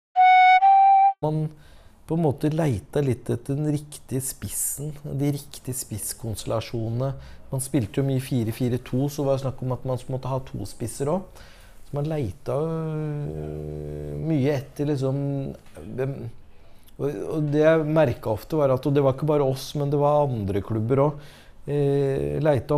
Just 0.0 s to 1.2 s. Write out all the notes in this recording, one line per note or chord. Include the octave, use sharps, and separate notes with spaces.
F#5
G5